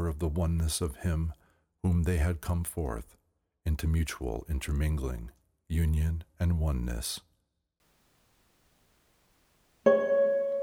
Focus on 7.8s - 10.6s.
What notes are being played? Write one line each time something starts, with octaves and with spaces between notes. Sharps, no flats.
C#5